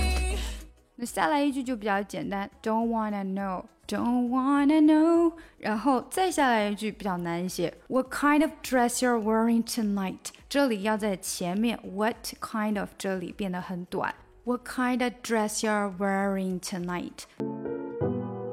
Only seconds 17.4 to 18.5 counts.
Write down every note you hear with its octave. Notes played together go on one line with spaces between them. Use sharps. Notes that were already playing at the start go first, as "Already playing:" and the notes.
Already playing: C#3 F3 A3
A#4
A#2 G3 B3 B4